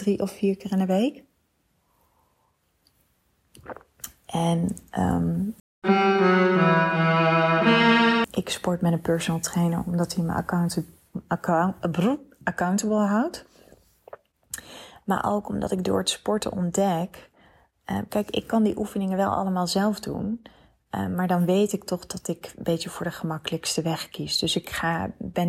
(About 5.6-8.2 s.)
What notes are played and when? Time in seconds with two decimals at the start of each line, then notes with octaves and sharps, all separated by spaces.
5.85 G3
6.21 F#3
6.57 E3
6.93 E3
7.64 A#3